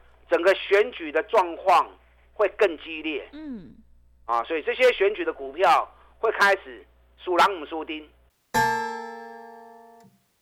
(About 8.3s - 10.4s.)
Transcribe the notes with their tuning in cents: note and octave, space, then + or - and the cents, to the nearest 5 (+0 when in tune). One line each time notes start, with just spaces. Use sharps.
A#3 -15 A4 +0 G5 +45